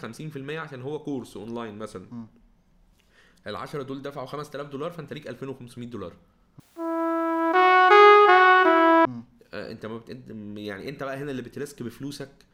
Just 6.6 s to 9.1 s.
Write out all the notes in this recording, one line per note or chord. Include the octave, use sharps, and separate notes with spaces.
E4
F#4
G#4
F#4
E4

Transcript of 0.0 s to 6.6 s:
50% عشان هو course online مثلا. ال 10 دول دفعوا 5000 دول فأنت ليك 2500 دولار.